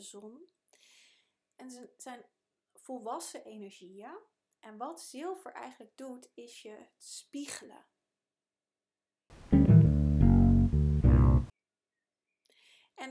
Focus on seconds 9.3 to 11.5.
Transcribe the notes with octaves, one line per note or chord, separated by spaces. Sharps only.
D2 G3 C#4
A2 D#3 E3 G3
D2
F#1 A#3
D2
C2 G2 A#2